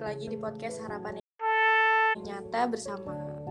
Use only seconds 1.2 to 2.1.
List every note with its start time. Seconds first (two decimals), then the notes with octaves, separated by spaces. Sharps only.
1.42 A4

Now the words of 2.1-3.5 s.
yang Nyata bersama